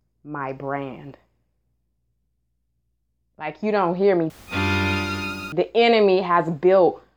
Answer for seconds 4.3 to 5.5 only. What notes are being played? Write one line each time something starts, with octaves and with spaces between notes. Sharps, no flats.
F#2 G3 D4 F4 D#6 F6